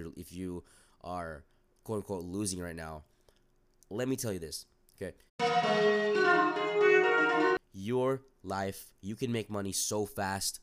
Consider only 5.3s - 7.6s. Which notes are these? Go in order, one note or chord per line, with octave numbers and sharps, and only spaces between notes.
A#3
G#3
F#4
F4
D#4
G#4
F#4
A#4
D#4
F4
F#4